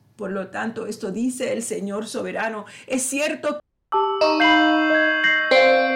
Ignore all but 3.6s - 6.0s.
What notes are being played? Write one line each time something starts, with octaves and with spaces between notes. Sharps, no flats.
G4 A5 D6 E6
D#4 C#6 E7
F5 B5 G6 C7 F#7
D#5 G#6
G6 A#6 C7 F#7
C4 D5 F5 C7 D7